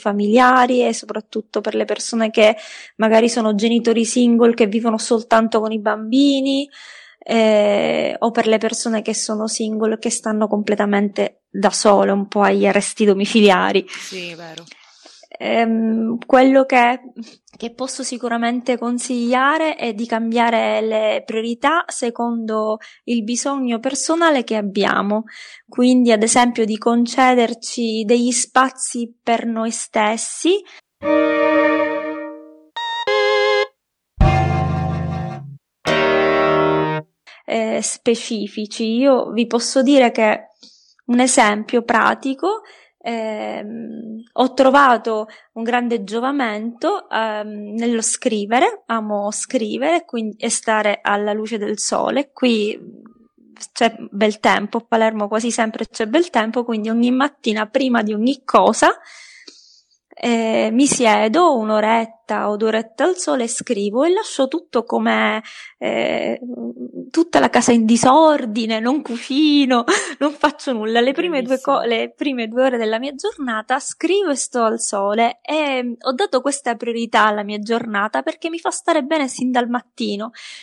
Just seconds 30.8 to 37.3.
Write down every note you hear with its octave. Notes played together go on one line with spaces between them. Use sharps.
D#4 A#4 D5
A#5
G#4 C5
F2 G#2 C#3 E3 F4
D#2 D#3 G3 D#4 C#5 E5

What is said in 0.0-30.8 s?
familiari e soprattutto per le persone che magari sono genitori single che vivono soltanto con i bambini eh, o per le persone che sono single che stanno completamente da sole, un po' agli arresti domiciliari. Sì, vero ehm, quello che, che posso sicuramente consigliare è di cambiare le priorità secondo il bisogno personale che abbiamo. Quindi, ad esempio, di concederci degli spazi per noi stessi